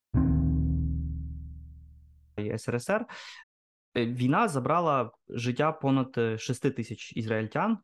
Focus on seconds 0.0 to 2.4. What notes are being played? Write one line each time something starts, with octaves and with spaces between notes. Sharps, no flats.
D1 A#1 D#3 C4